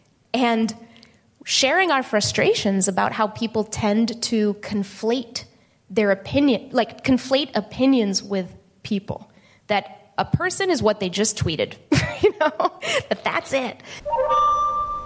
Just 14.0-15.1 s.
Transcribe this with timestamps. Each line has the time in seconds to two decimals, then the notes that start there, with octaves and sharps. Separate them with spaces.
14.05 D5
14.11 A#5
14.17 C5
14.22 D5
14.28 D6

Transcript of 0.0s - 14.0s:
and sharing our frustrations about how people tend to conflate their opinion, like conflate opinions with people. That a person is what they just tweeted, you know, that that's it.